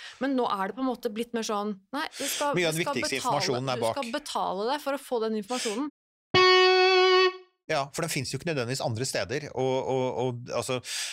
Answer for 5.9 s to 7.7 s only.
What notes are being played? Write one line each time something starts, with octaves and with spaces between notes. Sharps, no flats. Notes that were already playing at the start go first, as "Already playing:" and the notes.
F#4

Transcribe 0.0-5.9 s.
Men nå er det på en måte blitt mer sånn, nei, du skal, Mye av den viktigste informasjonen er du skal betale deg for å få den informasjonen.